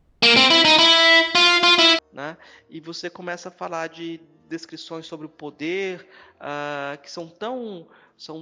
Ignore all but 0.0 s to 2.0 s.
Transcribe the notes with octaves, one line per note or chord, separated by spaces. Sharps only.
A#3
C4
E4
D#4
E4
F4
F4
E4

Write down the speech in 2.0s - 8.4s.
Né? E você começa a falar de descrições sobre o poder uh, que são tão são